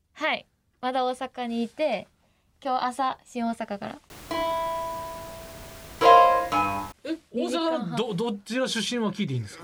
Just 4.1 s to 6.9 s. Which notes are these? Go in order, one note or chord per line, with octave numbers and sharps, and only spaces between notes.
E4
E4 A#4 C5 C#5 D#5 F5
G2 G#5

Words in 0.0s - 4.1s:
はい。まだ大阪にいて、今日朝、新大阪から。